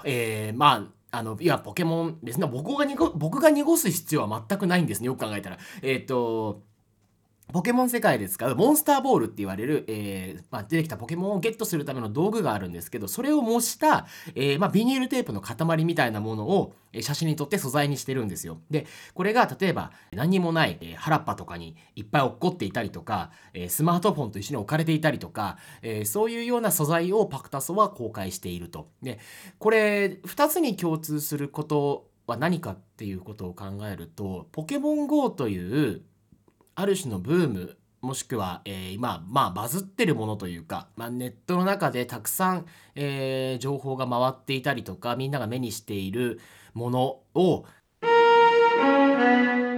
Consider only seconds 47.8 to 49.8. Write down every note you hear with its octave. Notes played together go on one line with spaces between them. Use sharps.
A#4
C#4
B3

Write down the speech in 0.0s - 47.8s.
えー、まああの、いや、ポケモンですね。僕が濁、僕が濁す必要は全くないんですね。よく考えたら。えっ、ー、と、ポケモン世界で使うモンスターボールって言われる、えーまあ、出てきたポケモンをゲットするための道具があるんですけど、それを模した、えーまあ、ビニールテープの塊みたいなものを写真に撮って素材にしてるんですよ。で、これが例えば何もない、えー、原っぱとかにいっぱい落っこっていたりとか、えー、スマートフォンと一緒に置かれていたりとか、えー、そういうような素材をパクタソは公開していると。で、これ2つに共通することは何かっていうことを考えると、ポケモン GO という ある種のブームもしくは、えー、今、まあ、バズってるものというか、まあ、ネットの中でたくさん、えー、情報が回っていたりとか、みんなが目にしているものを、